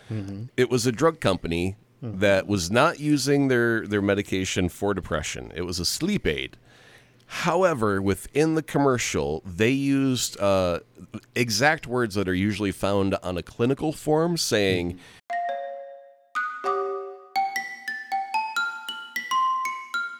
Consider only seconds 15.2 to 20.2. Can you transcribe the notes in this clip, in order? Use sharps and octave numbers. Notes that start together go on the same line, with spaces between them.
F5 A#6
C#5
D#6 F#6
G4 C#5 F#5 D6 D#6
G5
B6
A6
G5
A5
F6
F#7
B6
C6
C#7
F6